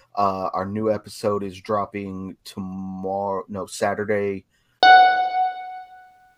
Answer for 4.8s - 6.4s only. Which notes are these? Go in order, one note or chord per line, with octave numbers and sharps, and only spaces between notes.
F#5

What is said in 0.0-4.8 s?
Uh, our new episode is dropping tomorrow. No, Saturday.